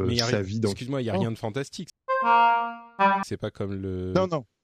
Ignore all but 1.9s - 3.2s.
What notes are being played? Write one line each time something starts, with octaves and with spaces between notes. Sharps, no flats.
C5
A#3
G3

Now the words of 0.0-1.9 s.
sa vie dans. Excuse-moi, il y a rien de fantastique.